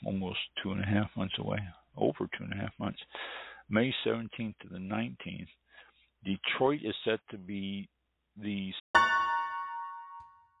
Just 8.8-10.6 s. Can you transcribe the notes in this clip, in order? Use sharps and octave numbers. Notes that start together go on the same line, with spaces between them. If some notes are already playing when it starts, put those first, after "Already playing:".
A#5 C#6 F#6 A6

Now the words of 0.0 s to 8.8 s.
almost two and a half months away, over two and a half months. May 17th to the 19th, Detroit is set to be the